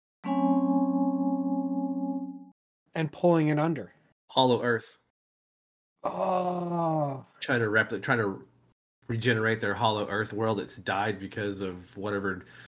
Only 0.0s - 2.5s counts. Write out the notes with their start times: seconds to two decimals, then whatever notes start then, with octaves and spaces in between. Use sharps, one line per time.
0.24 F#3 A3 C4 C#4 C#5 G#5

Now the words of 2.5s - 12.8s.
and pulling it under? Hollow Earth. Oh, trying to replicate, trying to regenerate their Hollow Earth world. It's died because of whatever